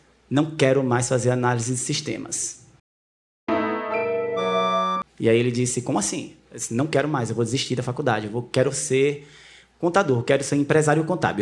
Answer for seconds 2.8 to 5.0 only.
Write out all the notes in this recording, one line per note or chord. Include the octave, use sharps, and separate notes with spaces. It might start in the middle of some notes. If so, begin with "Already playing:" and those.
A3 B3 D#4 E4 A4
G2 B2 A4 A#4 E5 E6 D7
F#3 D6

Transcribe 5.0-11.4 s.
E aí ele disse, como assim? Eu disse, não quero mais, eu vou desistir da faculdade, eu vou, quero ser contador, quero ser empresário contábil.